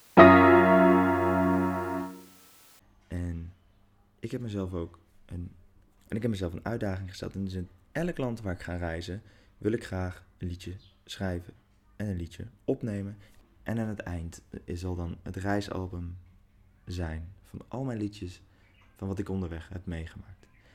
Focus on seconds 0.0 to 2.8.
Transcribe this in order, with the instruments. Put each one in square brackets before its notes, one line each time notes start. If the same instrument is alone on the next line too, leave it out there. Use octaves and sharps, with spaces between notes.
[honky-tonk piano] F#2 C#4 F4 E5 D#6 A#6